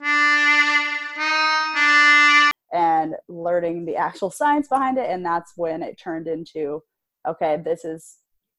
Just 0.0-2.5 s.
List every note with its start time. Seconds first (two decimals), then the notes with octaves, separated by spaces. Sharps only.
0.03 D4
1.18 D#4
1.76 D4